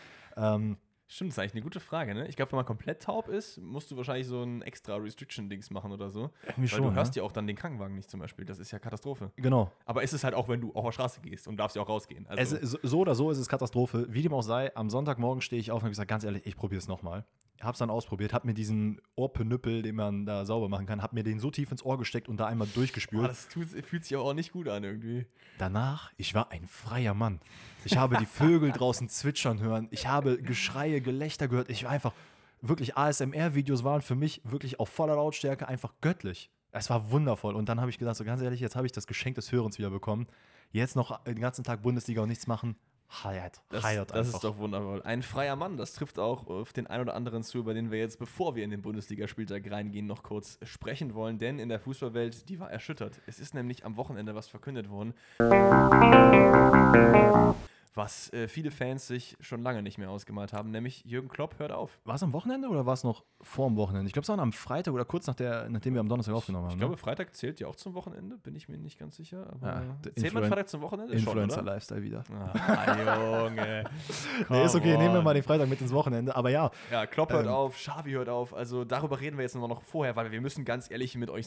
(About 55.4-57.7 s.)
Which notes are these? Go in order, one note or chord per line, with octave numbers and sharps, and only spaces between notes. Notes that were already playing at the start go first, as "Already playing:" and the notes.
Already playing: A#2
G3
C2
C2
A#3
A#2 C4
G3
C2
C2
A#2
G#3
A#1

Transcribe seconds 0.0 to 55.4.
Ähm, Stimmt, das ist eigentlich eine gute Frage, ne? Ich glaube, wenn man komplett taub ist, musst du wahrscheinlich so ein extra Restriction-Dings machen oder so. Irgendwie Weil schon, du hörst ne? ja auch dann den Krankenwagen nicht zum Beispiel. Das ist ja Katastrophe. genau. Aber ist es halt auch, wenn du auf der Straße gehst und darfst ja auch rausgehen. Also, Es, so oder so ist es Katastrophe. Wie dem auch sei, am Sonntagmorgen stehe ich auf und habe gesagt, ganz ehrlich, ich probiere es nochmal. Hab's dann ausprobiert, hab mir diesen Ohrpenüppel, den man da sauber machen kann, hab mir den so tief ins Ohr gesteckt und da einmal durchgespült. boah, das tut, fühlt sich aber auch nicht gut an irgendwie. Danach, ich war ein freier Mann. Ich habe die Vögel draußen zwitschern hören. Ich habe Geschreie, Gelächter gehört. Ich war einfach, wirklich ASMR-Videos waren für mich wirklich auf voller Lautstärke einfach göttlich. Es war wundervoll. Und dann habe ich gedacht, so ganz ehrlich, jetzt habe ich das Geschenk des Hörens wieder bekommen. Jetzt noch den ganzen Tag Bundesliga und nichts machen. Heiert. Das, Heiert das ist doch wundervoll. Ein freier Mann, das trifft auch auf den ein oder anderen zu, über den wir jetzt, bevor wir in den Bundesligaspieltag reingehen, noch kurz sprechen wollen. Denn in der Fußballwelt, die war erschüttert. Es ist nämlich am Wochenende was verkündet worden,